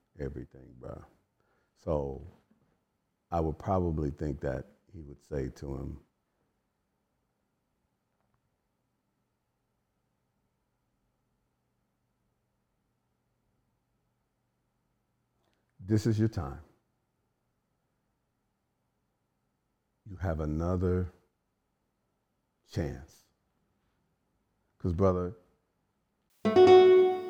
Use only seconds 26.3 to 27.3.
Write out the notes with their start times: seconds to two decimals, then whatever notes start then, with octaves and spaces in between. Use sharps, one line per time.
26.45 A3
26.56 F#4
26.67 F#4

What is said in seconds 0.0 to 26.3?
everything, bro. So I would probably think that he would say to him, This is your time. You have another chance. Because, brother,